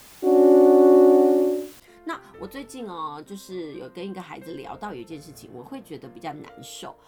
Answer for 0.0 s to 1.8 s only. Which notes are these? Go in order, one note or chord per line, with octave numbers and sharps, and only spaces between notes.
C#4 D4 F#4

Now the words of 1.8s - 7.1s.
那我最近哦，就是有跟一个孩子聊到有一件事情，我会觉得比较难受。